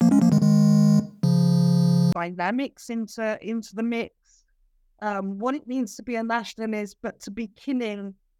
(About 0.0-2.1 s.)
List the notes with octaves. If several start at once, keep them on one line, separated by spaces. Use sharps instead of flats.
F3 A#3
G#3 C#4
F3 A#3
D#3 G#3
D#3 G#3
C#3 F3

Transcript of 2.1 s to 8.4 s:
dynamics into into the mix. Um, what it means to be a nationalist, but to be killing